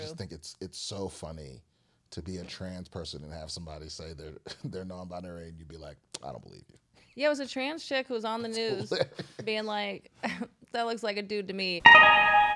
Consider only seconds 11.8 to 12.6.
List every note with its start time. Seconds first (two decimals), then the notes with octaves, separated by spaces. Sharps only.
11.86 A#5
11.95 D#5
12.03 G#5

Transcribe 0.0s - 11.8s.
just think it's it's so funny to be a trans person and have somebody say they're they're non-binary and you'd be like, I don't believe you. Yeah, it was a trans chick who was on the news being like, that looks like a dude to me.